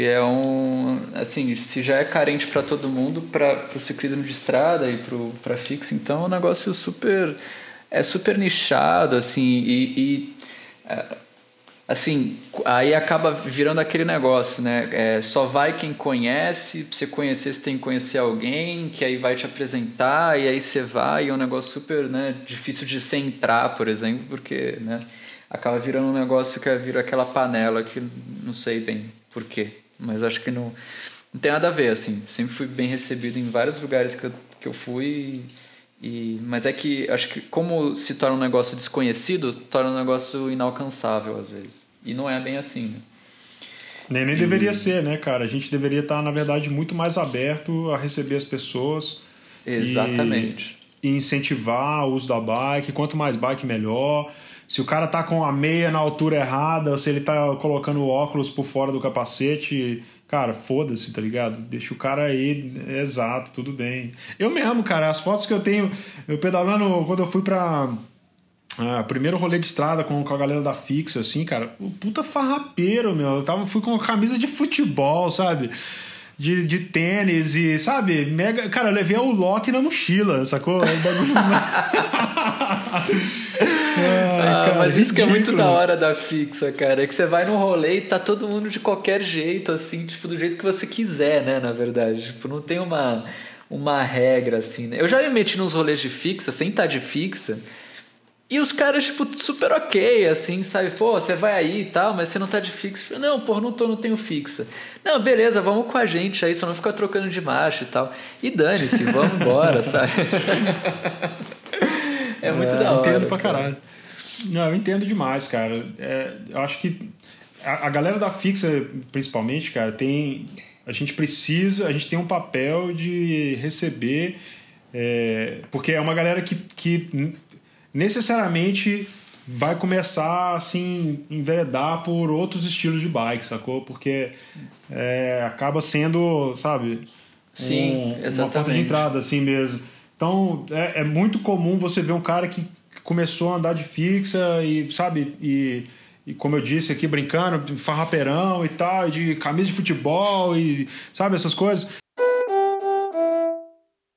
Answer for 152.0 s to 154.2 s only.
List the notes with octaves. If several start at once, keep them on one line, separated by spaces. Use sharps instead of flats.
B4
G4
G4
E4